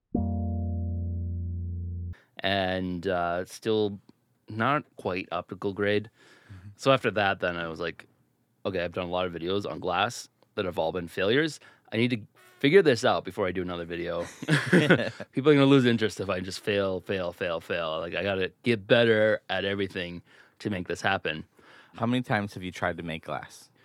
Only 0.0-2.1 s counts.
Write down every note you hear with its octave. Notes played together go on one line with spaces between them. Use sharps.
F2 G3 A#3